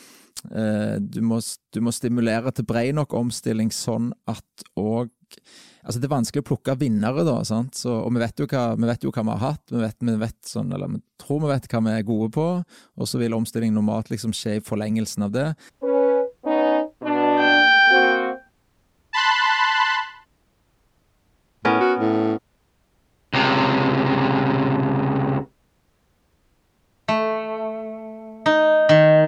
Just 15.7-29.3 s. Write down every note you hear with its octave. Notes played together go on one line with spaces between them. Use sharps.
C#4 B4
B3 C#4 D#4
B2 D4
G5
A#3 C4 F#4
A5 B5 C6 F#6
A2 B3 C#4 A#4
F#4
A2
C#2 C3
A3
D#4
D#3